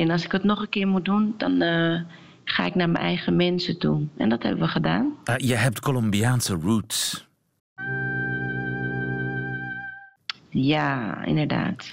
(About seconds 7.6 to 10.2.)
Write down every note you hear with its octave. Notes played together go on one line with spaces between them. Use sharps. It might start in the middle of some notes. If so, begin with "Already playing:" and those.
B1 C3 G5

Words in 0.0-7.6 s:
in. Als ik het nog een keer moet doen, dan uh, ga ik naar mijn eigen mensen toe. En dat hebben we gedaan. Uh, je hebt Colombiaanse roots.